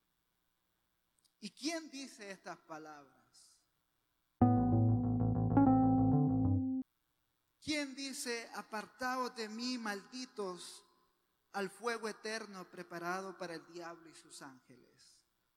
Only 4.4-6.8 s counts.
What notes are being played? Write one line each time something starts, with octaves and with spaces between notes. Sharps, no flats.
A2 B3
A1
A2
A1
A1
A1
A1
A1
C#4
A1 C4
A1
A1
D3
A1
G2